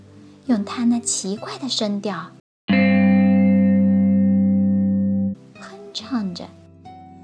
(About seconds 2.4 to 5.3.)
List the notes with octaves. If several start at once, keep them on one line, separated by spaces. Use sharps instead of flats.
G2 C4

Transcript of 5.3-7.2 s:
哼唱着。